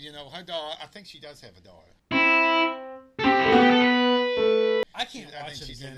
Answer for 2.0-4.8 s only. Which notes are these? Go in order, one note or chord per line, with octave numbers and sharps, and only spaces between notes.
C4 E4
A4
C4 G4
E4
A3
B3 F#4
G4
A4
B4
A3